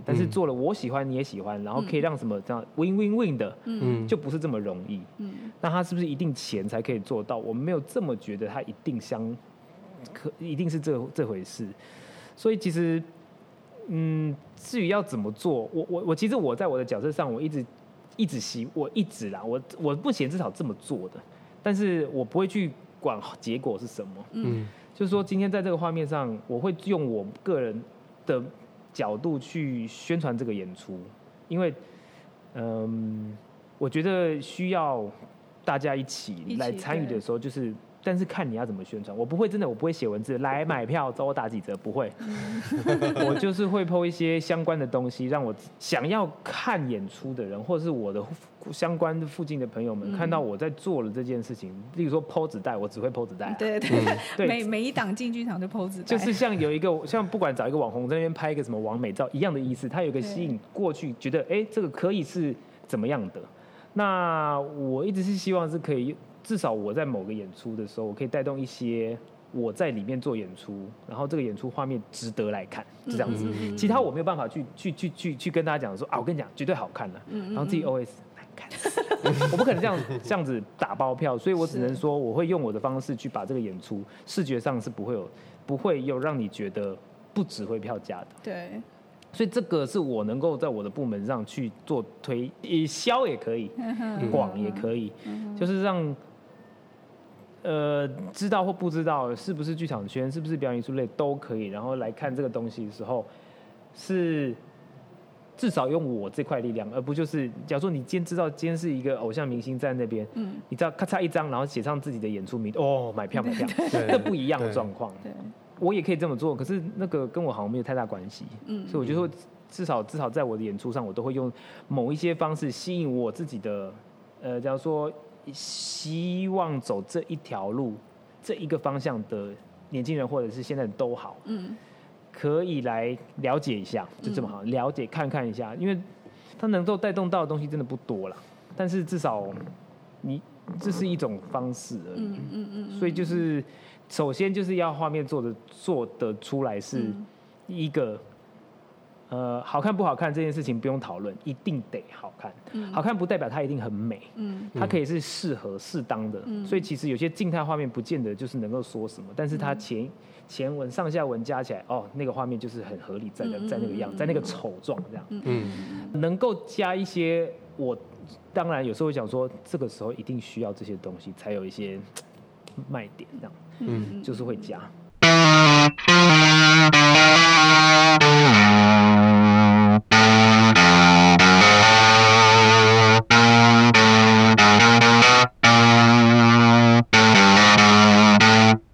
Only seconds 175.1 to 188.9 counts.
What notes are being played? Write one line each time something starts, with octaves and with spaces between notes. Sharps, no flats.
E3
D#3
D3
F3
D#3
D3
D#3
E3
D#3
D3
G#2
A2
F2
F#2
G#2
A2
A#2
A2
G#2
A#2
A#2
B2
A#2
A2
G2
G#2
G#2
A2